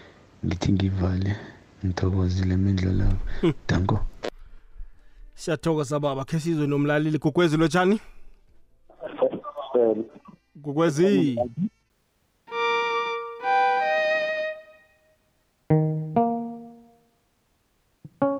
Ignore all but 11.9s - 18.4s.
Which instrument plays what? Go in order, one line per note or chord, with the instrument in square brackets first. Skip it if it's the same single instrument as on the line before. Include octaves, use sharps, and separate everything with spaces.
[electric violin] A#4 D6
B4 G5
D#5
[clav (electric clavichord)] D#3
A#3
C#4